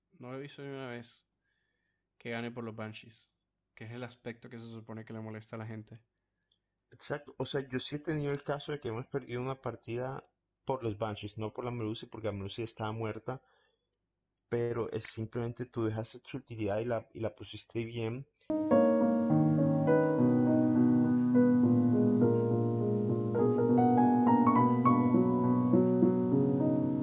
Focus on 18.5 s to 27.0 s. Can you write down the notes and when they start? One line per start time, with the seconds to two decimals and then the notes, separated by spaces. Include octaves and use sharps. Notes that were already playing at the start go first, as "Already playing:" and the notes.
Already playing: D#4
18.71 A#3 C#5
19.01 A#3
19.30 D#3
19.58 C#4
19.87 D#4 B4
20.18 B2
20.47 D#4
20.75 B2
21.04 B3
21.34 B3 B4
21.63 A#2
21.92 G#3
22.21 A#2 A#4
22.51 A#2
22.80 G#3
23.09 A#2
23.35 A#4
23.38 B2 G#4
23.58 A#4
23.68 B2
23.78 F#5
23.97 B2 G#5
24.26 A#3 A#5
24.47 C#6
24.56 B2 B5
24.84 B2 C#6
25.14 F#3
25.43 B2
25.73 F#3
26.02 F#3
26.32 C#3
26.60 D#4